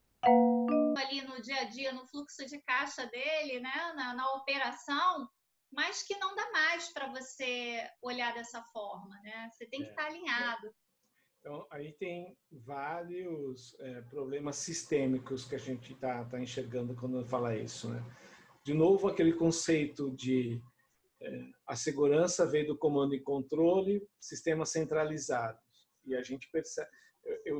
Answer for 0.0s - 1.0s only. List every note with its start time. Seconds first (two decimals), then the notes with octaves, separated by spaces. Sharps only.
0.23 A#3 B4 F5 F#5
0.68 D4 D#5